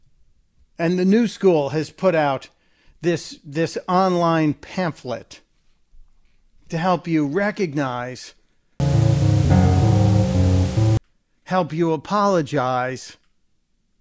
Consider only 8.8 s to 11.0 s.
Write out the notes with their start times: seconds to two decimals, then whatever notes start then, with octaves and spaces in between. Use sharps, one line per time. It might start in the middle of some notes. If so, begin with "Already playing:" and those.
Already playing: D#2 C#3 E3 A3
8.93 A2
9.21 G#2
9.44 E2
9.50 C2 F#2 C3 F#3 C4
9.82 A2
9.92 G#2
10.34 F#2
10.76 A2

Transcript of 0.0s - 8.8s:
And the new school has put out this this online pamphlet to help you recognize,